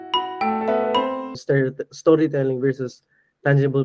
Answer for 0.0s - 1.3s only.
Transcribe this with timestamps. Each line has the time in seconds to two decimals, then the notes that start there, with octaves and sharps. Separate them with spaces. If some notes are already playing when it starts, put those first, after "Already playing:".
Already playing: E4 F#4
0.14 F#4 B5
0.41 A3 A4 G5
0.61 A4
0.68 B3 B4 E5
0.84 B4
0.95 C4 C5 B5